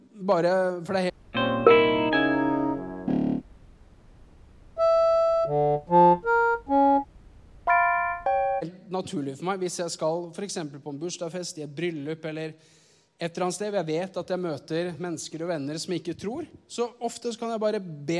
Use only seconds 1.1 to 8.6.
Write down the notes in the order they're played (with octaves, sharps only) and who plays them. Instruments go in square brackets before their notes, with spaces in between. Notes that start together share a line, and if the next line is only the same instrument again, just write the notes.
[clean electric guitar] A#2 C5 [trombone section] G3 C4 C#4
[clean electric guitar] C2 A#2 E4 [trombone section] D#4 [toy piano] A#4
[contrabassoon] C#3 [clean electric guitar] E4 G#5
[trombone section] F#2
[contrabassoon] D1
[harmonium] E5
D3
F3
A#4
C#4
[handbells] F5 B5 C6 F6 A6 D7
C#5 G5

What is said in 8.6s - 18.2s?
helt naturlig for meg. Hvis jeg skal f.eks. på en bursdagsfest, i et bryllup eller et eller annet sted, hvor jeg vet at jeg møter mennesker og venner som ikke tror, så ofte så kan jeg bare be